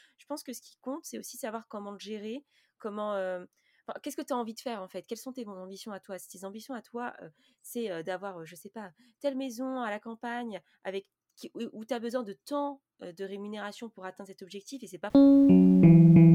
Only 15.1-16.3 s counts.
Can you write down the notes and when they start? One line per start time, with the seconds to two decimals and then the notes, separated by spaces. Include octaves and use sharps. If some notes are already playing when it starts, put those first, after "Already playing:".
15.15 C#4
15.49 F#3
15.83 E3
16.16 E3